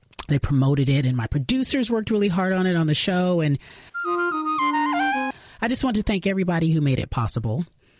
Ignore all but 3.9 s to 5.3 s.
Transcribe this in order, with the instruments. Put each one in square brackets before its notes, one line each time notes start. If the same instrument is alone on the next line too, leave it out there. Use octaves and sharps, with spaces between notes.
[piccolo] F6
[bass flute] F4 [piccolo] D#6
[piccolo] F6
[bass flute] D#4 [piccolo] D#6
[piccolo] D#6
[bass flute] D4 [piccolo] C6
[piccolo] A#5
C6
F5
G5
[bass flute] C4 [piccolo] G#5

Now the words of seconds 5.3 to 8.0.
I just want to thank everybody who made it possible.